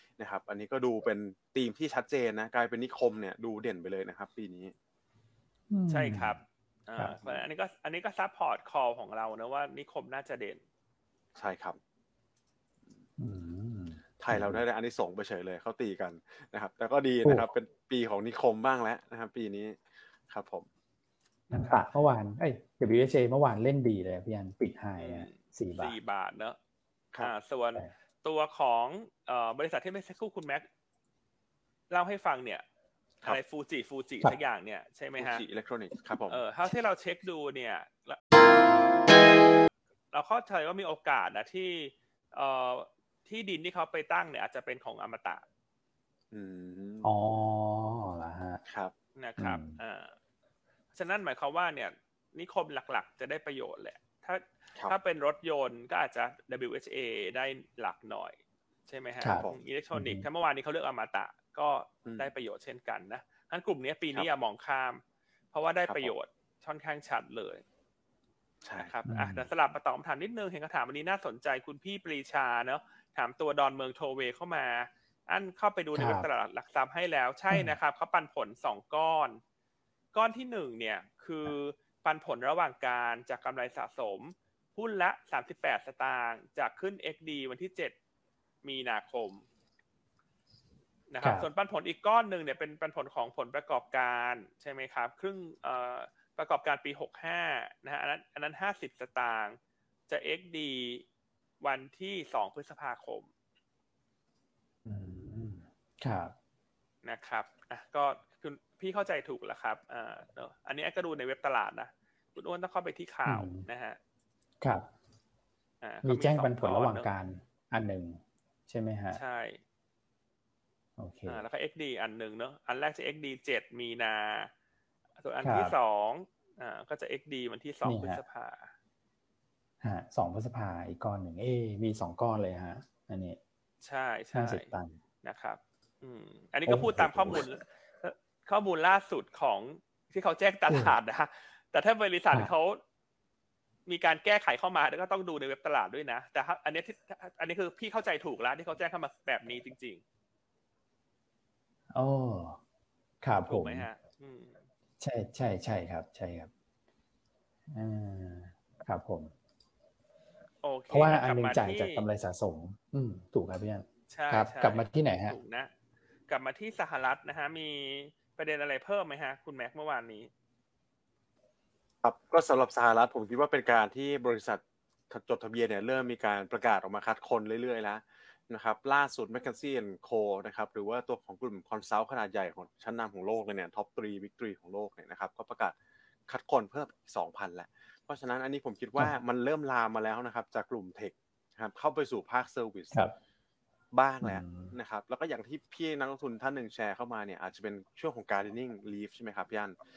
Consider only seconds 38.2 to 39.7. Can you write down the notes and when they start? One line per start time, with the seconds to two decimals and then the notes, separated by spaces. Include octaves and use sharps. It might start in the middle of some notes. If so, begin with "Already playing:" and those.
38.32 A#3 C4 E4 F4
39.08 E3 G#3 E4 D#5 G5 G#5
39.28 C5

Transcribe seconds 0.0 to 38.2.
นะครับ อันนี้ก็ดูเป็นธีมที่ชัดเจนนะกลายเป็นนิคมเนี่ยดูเด่นไปเลยนะครับ ปีนี้ใช่ครับอ่า อันนี้ก็อันนี้ก็ support call ของเรานะว่านิคมน่าจะเด่น ใช่ครับไทยเราได้อันนี้ส่งไปเฉยเลยเขาตีกันนะครับ แต่ก็ดีนะครับ เป็นปีของนิคมบ้างแล้วนะครับ ปีนี้ครับผมนักะเมื่อวานเอ้ย WHA เมื่อวานเล่นดีเลยพี่อันปิดไฮ สี่บาทสี่บาทเนอะอ่าส่วนตัวของเอ่อบริษัทที่ไม่ใช่คู่คุณแม็กเล่าให้ฟังเนี่ยอะไรฟูจิฟูจิสักอย่างเนี่ยใช่ไหมฮะฟูจิอิเล็กทรอนิกส์ครับผมเออเท่าที่เราเช็คดูเนี่ย